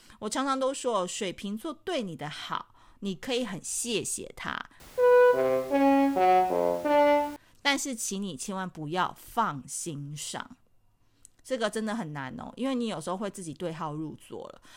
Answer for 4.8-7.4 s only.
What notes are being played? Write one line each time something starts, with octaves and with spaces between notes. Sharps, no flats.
B4
C3
C#4
F#3
F2
D4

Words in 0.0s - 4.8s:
我常常都说，水瓶座对你的好，你可以很谢谢他，